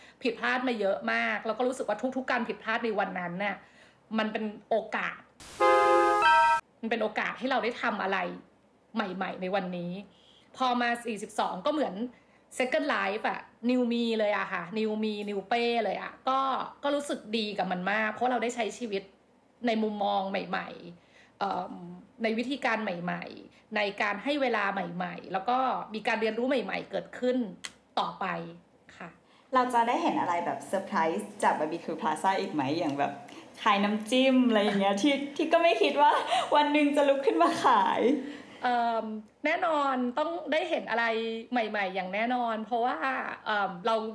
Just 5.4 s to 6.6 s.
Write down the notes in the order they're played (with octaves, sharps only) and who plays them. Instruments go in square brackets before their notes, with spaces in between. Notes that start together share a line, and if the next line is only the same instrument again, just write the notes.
[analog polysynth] F4 C5 [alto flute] G4 [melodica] G#4
[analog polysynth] E5 D#7 [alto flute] A#5 [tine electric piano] E6 G6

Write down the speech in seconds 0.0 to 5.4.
ผิดพลาดมาเยอะมาก แล้วก็รู้สึกว่าทุก ๆ การผิดพลาดในวันนั้นเนี่ยมันเป็นโอกาส